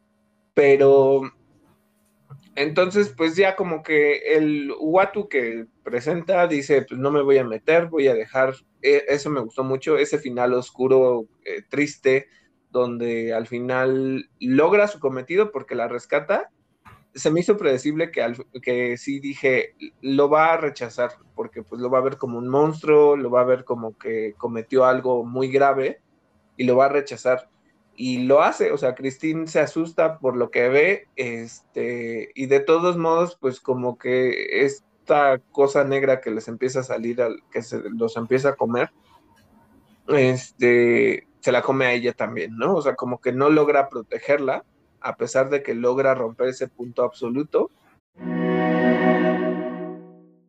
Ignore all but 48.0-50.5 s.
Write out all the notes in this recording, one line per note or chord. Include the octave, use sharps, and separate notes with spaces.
F3 B3 D#4 F#4